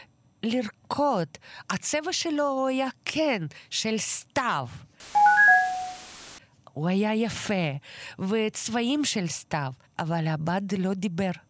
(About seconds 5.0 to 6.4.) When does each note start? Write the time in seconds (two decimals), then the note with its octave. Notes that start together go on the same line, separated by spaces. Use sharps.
5.15 G#5
5.26 F#6
5.37 G#6
5.48 F#5